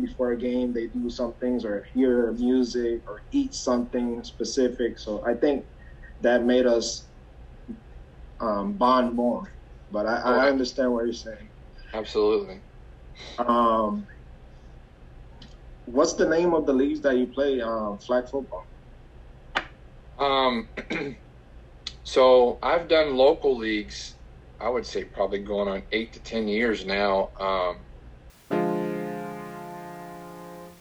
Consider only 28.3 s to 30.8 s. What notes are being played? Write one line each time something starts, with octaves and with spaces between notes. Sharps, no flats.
D3 F3 G#3 F4